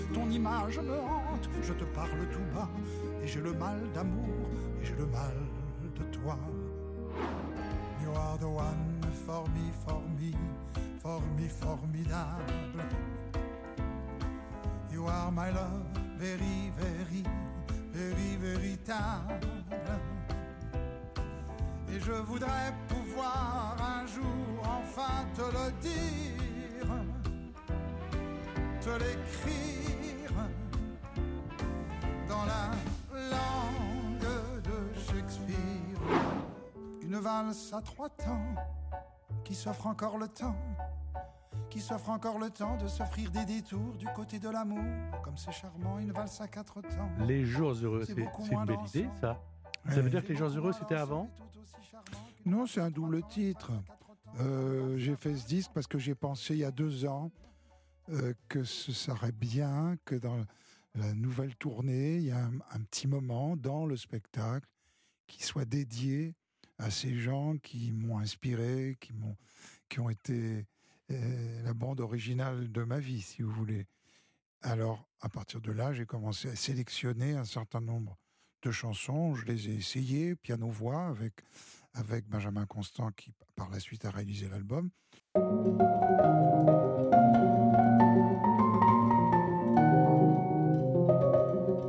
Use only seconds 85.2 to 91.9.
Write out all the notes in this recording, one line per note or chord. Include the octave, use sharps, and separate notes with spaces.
F#3 D#5
A2
F#3
F#3 F5
F#3
F#5
F#3
D#5
D#3 F5
C3
D#3
C3 D#5
C3
C3
A#2 F5
A#2
F5
F#3
A#2
A#2 F5
F#5
A#2
F#3 A5
F#3
F#3
A2 A#5
A2 C6
F#3 C6
A#5
A#2 C6
A#2
A#5
F3
F3 A5
F3
A#2
D#3 F#5
C3
D#3
F#3
F#3
D#3
C3
C3
F3
F3 D#5
C3 C#5
C3 D#5
F#3
F#3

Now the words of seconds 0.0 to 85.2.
Ton image me hante, je te parle tout bas, et j'ai le mal d'amour, et j'ai le mal de toi. You one formi, formidable. You are my love, very, very, very, véritable. Et je voudrais pouvoir un jour enfin te le dire, te l'écrire dans la langue de Shakespeare. Une valse à trois temps qui s'offre encore le temps, qui s'offre encore le temps de s'offrir des détours du côté de l'amour. Comme c'est charmant, une valse à quatre temps. Les jours heureux, C'est une belle idée, ça. Ça veut dire que les jours heureux, c'était avant Non, c'est un double titre. Euh, j'ai fait ce disque parce que j'ai pensé il y a deux ans euh, que ce serait bien que dans la nouvelle tournée, il y a un, un petit moment dans le spectacle qui soit dédié à ces gens qui m'ont inspiré, qui, m'ont, qui ont été euh, la bande originale de ma vie, si vous voulez. Alors, à partir de là, j'ai commencé à sélectionner un certain nombre de chansons. Je les ai essayées, piano-voix, avec, avec Benjamin Constant, qui par la suite a réalisé l'album.